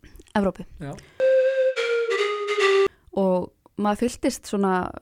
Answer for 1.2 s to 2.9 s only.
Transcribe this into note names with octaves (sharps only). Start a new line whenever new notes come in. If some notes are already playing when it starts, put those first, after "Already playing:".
Already playing: C5
A#4
G4
G#4
G#4
G4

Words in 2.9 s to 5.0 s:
og maður fylgdist svona